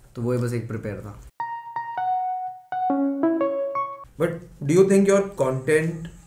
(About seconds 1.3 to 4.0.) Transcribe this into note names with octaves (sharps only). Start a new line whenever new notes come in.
A#5
A#5
F#5
F#5
C#4
E4
C#5
C#6